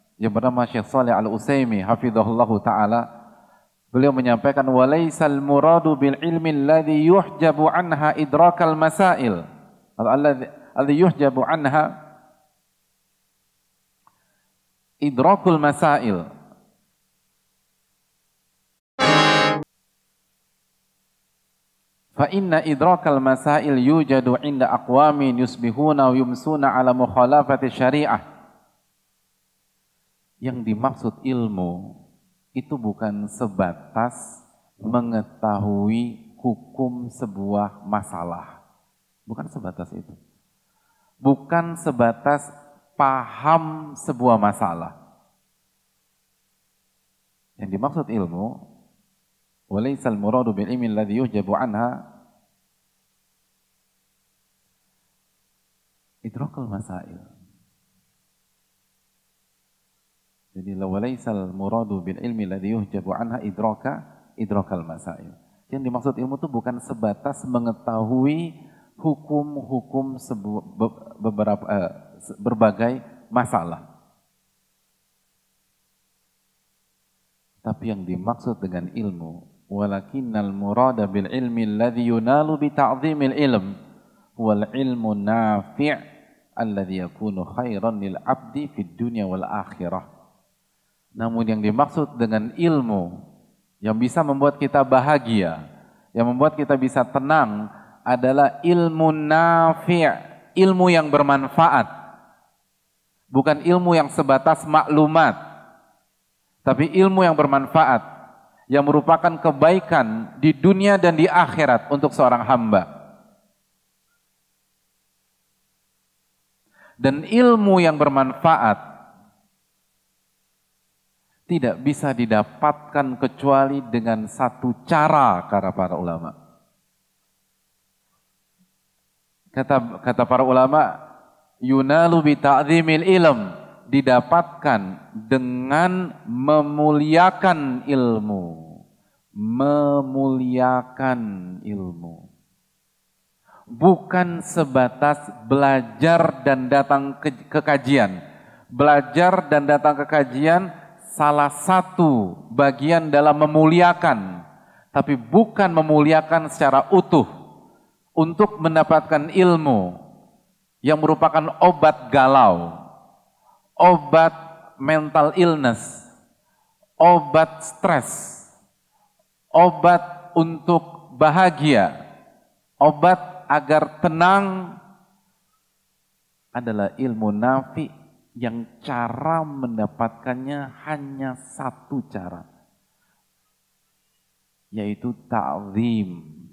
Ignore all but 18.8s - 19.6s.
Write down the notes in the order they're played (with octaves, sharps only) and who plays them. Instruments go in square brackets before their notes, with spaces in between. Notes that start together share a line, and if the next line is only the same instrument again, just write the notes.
[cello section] D3 D#3 D4 [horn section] G#3 C4 [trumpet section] F#4 G4 C#5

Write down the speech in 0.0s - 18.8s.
yang bernama Syekh Saleh Al-Utsaimin hafizahullah taala beliau menyampaikan walaisal muradu bil ilmi alladhi yuhjabu anha idrakal masail alladhi yuhjabu anha idrakul masail